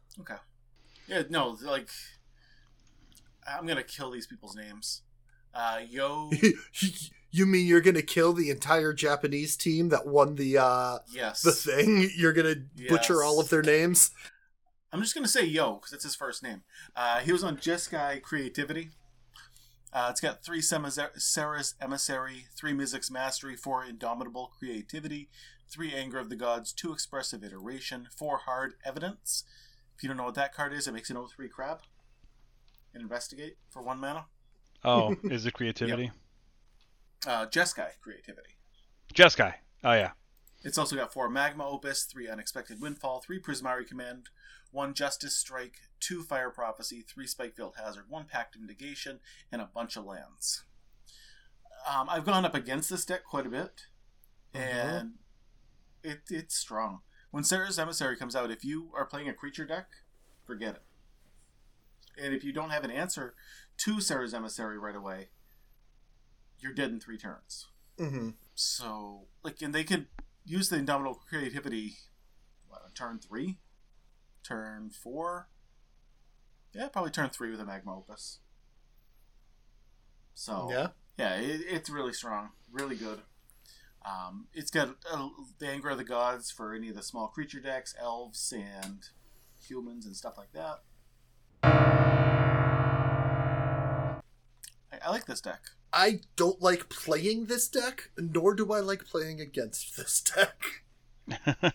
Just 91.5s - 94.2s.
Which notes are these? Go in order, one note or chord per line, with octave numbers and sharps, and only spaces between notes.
F#1 B1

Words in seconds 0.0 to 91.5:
okay. Yeah, no, like I'm gonna kill these people's names. Uh, Yo, you mean you're gonna kill the entire Japanese team that won the uh yes. the thing? You're gonna butcher all of their names? I'm just gonna say Yo because that's his first name. Uh, he was on Jeskai Creativity. Uh, it's got three Serra's Emissary, three Mizzix Mastery, four Indomitable Creativity, three Anger of the Gods, two Expressive Iteration, four Hard Evidence. If you don't know what that card is, it makes an 0 3 crab. And investigate for one mana. Oh, Izzet creativity? Uh, Jeskai Creativity. Jeskai. Oh yeah. It's also got four Magma Opus, three Unexpected Windfall, three Prismari Command, one Justice Strike, two Fire Prophecy, three Spikefield Hazard, one Pact of Negation, and a bunch of lands. Um, I've gone up against this deck quite a bit, and it, it's strong. When Serra's Emissary comes out, if you are playing a creature deck, forget it. And if you don't have an answer to Serra's Emissary right away, you're dead in three turns. Mm-hmm. So, like, and they could use the indomitable creativity. What, on turn three, turn four. Yeah, probably turn three with a magma opus. So Yeah. yeah, it, it's really strong, really good. Um, it's got uh, the anger of the gods for any of the small creature decks, elves and humans and stuff like that.